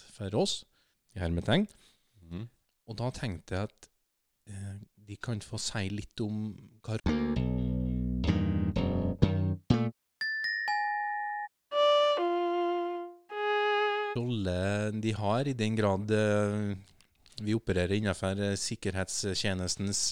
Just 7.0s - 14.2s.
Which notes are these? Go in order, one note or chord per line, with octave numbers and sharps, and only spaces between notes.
D2 A#3
B1
E2 G2 A#2 D#3
E1 F#2
F#2 D#3
A#2 A3
A6
A#6
G#5
D5
F4
G#4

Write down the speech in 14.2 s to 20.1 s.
rolle de har, i den grad eh, vi opererer innenfor eh, sikkerhetstjenestens